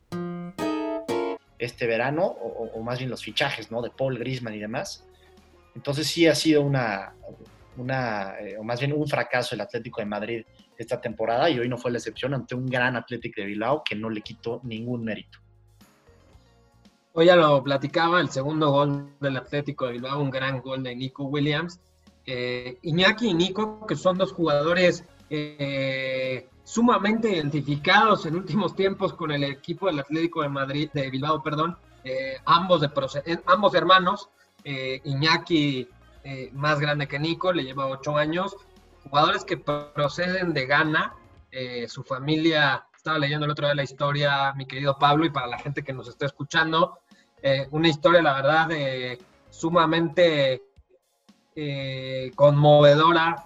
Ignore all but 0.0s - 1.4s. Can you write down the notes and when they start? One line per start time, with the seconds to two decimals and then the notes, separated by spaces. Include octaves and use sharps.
0.12 F3
0.58 D#4 G#4 A4 E5
1.08 C#4 E4 F4 A4 A#4 C#5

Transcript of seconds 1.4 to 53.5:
este verano, o, más bien los fichajes, ¿no? De Paul Grisman y demás. Entonces sí ha sido una, una, eh, o más bien un fracaso el Atlético de Madrid esta temporada y hoy no fue la excepción ante un gran Atlético de Bilbao que no le quitó ningún mérito. Hoy ya lo platicaba, el segundo gol del Atlético de Bilbao, un gran gol de Nico Williams. Eh, Iñaki y Nico, que son dos jugadores eh, sumamente identificados en últimos tiempos con el equipo del Atlético de Madrid, de Bilbao, perdón, ambos, de ambos hermanos, Iñaki más grande que Nico, le lleva ocho años, jugadores que proceden de Ghana, su familia, estaba leyendo el otro día la historia, mi querido Pablo, y para la gente que nos está escuchando, una historia, la verdad, sumamente eh, conmovedora.